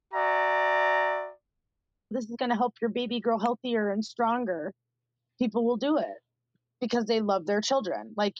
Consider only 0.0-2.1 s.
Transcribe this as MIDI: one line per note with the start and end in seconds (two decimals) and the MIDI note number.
0.14 1.31 66
0.14 1.31 74
0.14 1.31 76
0.14 1.31 80
0.14 1.31 82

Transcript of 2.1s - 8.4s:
this is going to help your baby grow healthier and stronger, people will do it because they love their children. Like